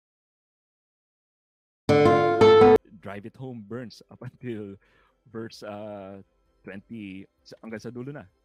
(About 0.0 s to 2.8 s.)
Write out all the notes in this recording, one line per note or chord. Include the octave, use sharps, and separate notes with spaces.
D3
F4
A4
B3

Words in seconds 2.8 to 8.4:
Drive it home, Burns, up until verse uh, 20, sa- hanggang sa dulo na.